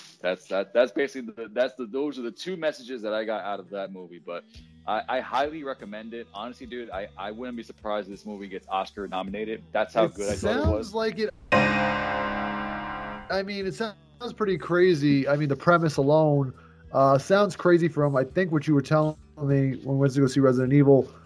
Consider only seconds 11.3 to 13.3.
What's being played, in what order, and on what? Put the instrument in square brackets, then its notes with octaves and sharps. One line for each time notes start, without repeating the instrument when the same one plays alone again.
[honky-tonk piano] C#2 G#2 D4 C5 A#6 D#7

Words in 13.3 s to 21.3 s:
I mean, it sounds pretty crazy. I mean, the premise alone uh, sounds crazy. From I think what you were telling me when we went to go see Resident Evil